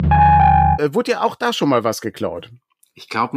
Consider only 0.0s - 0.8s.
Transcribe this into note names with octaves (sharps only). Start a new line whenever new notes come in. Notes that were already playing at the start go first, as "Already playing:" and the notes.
Already playing: D#2 D3 F3
G#5
G5